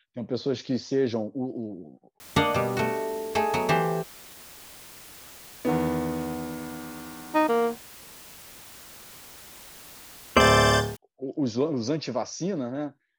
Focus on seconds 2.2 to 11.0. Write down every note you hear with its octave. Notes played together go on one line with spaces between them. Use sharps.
A#3 D4 D#5 F5 F#5 A#5
B2 G3
A3 F#4
A3 D#4 G#4
F#3 B3
E3 G4 C5
E2 D#3 B3
D#4
A#3
D1 C5 D5 E5 G6 A6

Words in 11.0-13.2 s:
o, os, os anti-vacina, né?